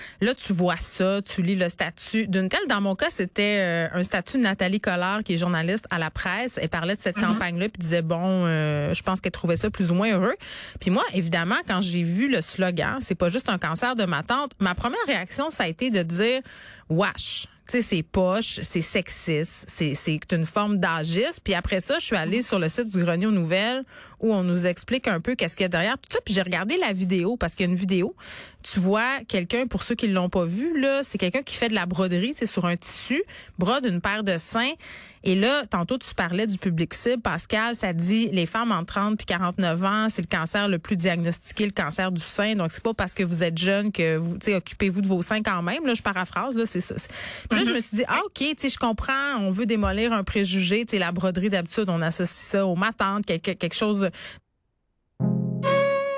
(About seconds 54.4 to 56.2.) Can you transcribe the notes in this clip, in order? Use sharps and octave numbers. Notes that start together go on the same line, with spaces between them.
C3 F3 G#3
C#5